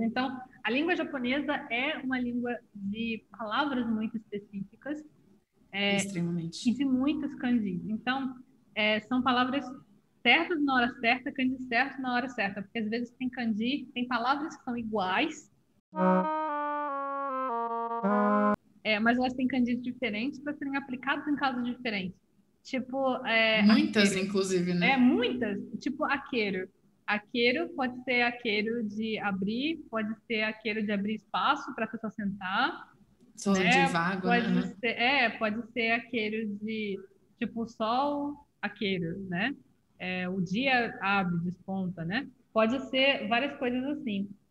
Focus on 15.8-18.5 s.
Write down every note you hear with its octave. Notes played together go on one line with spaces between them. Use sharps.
F#3 D#4
D#4
D4
C#4
C4
A#3
A#3
A#3
G3 A#3
G#3 B3
C4